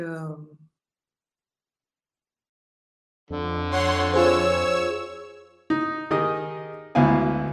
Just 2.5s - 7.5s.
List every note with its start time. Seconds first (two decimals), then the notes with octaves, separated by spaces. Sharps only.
3.30 F2 D3
3.71 C#5 F#5 C6
4.14 F4 G#4 C5 C#5 E6
5.70 D#4
6.11 D#3 G4 G#4 D#5
6.95 G#1 D2 B3 E4 F5 G#5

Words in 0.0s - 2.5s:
э,